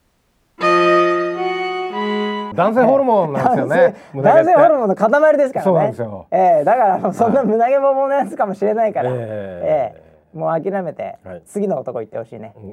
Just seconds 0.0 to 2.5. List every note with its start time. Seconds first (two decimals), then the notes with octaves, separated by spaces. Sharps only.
0.60 F3 D#5
1.35 F#4 F#5
1.93 G#3 B5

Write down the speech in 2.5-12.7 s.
男性ホルモンなんですよね。男性ホルモンの塊ですからね。そうなんですよええ。だからそんな胸毛ボーボーのやつかもしれないから、ええ。もう諦めて、はい。次の男行ってほしいね、